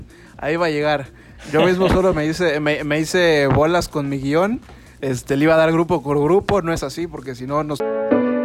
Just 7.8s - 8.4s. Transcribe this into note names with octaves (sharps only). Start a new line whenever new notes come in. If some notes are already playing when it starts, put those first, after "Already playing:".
Already playing: A3 C#4
B3 D4